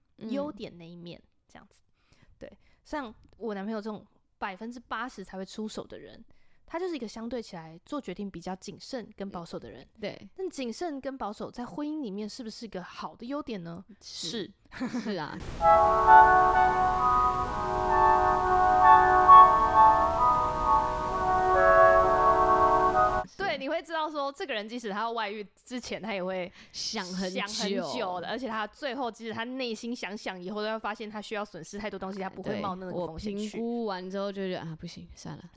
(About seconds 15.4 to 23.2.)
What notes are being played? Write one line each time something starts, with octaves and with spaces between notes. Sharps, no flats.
A3 D#4 F#4 E5 G#5
F#5 A5
G#3 B3 F#4 F#5 A5
B5 D#6
G#3 D#4 F#4
A5 C#6
G#3 D#4 F#4
A5 C#6
A3 D#4 F#4 A5 C#6
A5 C#6
B3 D#4 F#4 B5 D#6
A5 C#6
A3 D#4 F#4
C#5 E5
A3 D#4 F#4
G#3 D#4 F#4 D#5 F#5